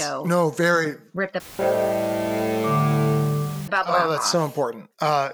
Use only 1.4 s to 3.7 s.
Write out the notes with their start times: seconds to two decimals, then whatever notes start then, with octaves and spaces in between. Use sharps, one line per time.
1.59 A2 G3 C5 D#5 G5
2.64 D3 D6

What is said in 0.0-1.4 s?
to go no very rip the